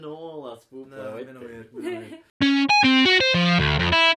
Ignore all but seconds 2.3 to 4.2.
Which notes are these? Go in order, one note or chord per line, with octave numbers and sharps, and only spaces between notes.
C#4
G#5
C4
F#4
C5
F3
D2
F2
E4